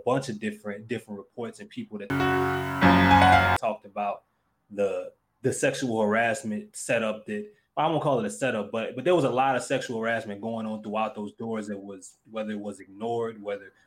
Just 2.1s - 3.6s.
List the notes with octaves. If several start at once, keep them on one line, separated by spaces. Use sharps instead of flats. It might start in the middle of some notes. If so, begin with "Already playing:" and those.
Already playing: F#2 C#3 F#3
F#4
F#1 F#2 F3
G#5
F#5
F5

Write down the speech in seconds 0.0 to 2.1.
bunch of different different reports and people that